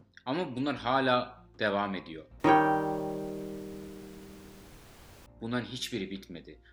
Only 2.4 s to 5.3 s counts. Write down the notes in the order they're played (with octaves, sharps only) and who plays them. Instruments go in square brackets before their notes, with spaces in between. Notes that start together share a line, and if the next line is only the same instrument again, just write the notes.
[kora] D#3 G3 C#5 G5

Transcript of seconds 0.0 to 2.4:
Ama bunlar hala devam ediyor.